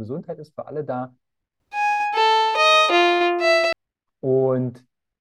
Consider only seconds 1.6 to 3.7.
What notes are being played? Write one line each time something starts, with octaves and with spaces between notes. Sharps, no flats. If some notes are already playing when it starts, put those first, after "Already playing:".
G#5
A4
D#5
F4
E5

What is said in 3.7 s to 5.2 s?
Und